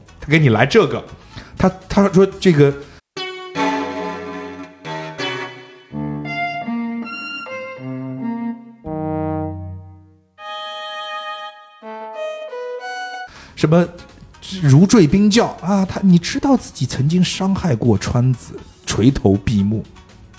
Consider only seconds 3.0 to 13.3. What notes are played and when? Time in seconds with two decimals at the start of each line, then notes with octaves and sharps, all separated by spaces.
3.17 F#4
3.55 F2 G#3
4.85 D#2
5.18 B2 F#4
5.91 D2
6.26 F5
6.64 A#3
7.05 F6
7.49 C5
7.80 C3
8.20 A#3
8.86 F#2 D#3
10.41 D#5 G#5
11.83 A3
12.15 D#5
12.50 B4
12.80 F#5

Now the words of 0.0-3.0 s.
他给你来这个，他他说这个